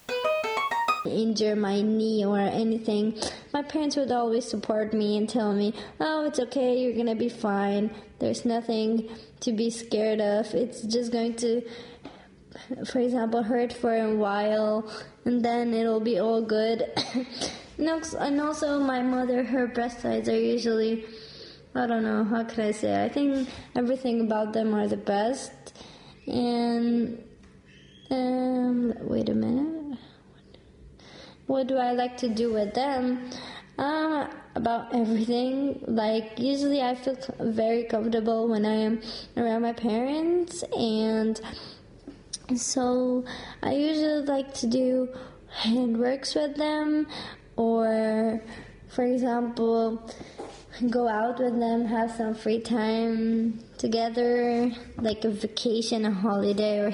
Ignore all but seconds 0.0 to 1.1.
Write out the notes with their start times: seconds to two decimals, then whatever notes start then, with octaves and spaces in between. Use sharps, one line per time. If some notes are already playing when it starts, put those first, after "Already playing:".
0.09 B4
0.24 D#5
0.44 A4
0.57 C#6
0.71 A#5
0.88 D#6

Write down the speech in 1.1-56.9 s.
injure my knee or anything, my parents would always support me and tell me, "Oh, it's okay. You're gonna be fine. There's nothing to be scared of. It's just going to." For example, hurt for a while, and then it'll be all good. and also- my mother, her breast sides are usually I don't know, how could I say? I think everything about them are the best. And um wait a minute. What do I like to do with them? Uh, about everything. Like usually I feel very comfortable when I am around my parents and so I usually like to do handworks with them or for example go out with them, have some free time together, like a vacation, a holiday, or